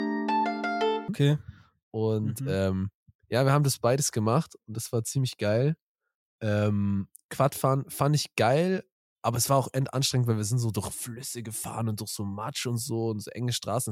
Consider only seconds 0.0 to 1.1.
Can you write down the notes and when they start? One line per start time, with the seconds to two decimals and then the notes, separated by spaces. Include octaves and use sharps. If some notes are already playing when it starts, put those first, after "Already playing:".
Already playing: A3 D4 G4 A#5
0.28 A5
0.46 F5
0.64 F5
0.81 A4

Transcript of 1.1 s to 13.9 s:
Okay. Und Mhm. ähm, ja, wir haben das beides gemacht und das war ziemlich geil. Ähm, Quadfahren fand ich geil, aber es war auch endanstrengend, weil wir sind so durch Flüsse gefahren und durch so Matsch und so und so enge Straßen.